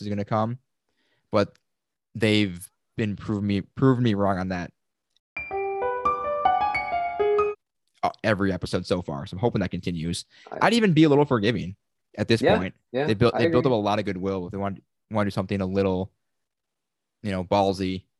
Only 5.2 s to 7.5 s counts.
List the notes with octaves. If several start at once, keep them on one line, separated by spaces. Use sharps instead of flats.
D7
G4
B4
D6
D5
F#5
G#5
C#7
F5
G#4
D#6